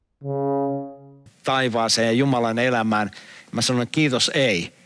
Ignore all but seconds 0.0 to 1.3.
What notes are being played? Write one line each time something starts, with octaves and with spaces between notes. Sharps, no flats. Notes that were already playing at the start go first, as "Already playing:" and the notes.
C#3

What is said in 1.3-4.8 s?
taivaaseen ja Jumalan elämään. Mä sanon kiitos ei.